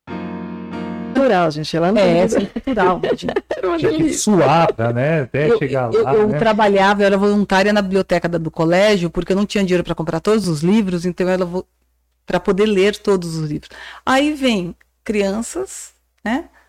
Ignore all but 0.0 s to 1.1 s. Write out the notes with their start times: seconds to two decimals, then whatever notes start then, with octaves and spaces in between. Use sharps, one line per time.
0.07 F#2 F3 A#3 D#4
0.71 F#2 F3 A#3 D#4